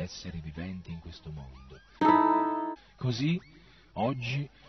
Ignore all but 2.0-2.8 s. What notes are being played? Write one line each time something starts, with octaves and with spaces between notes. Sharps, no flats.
D#4 E4 A4